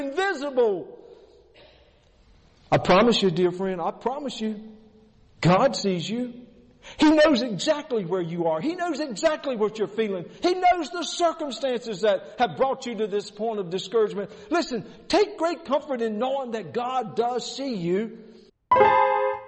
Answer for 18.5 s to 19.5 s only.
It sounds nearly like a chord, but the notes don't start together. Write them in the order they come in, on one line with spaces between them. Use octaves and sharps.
B5 C5 G#4 A5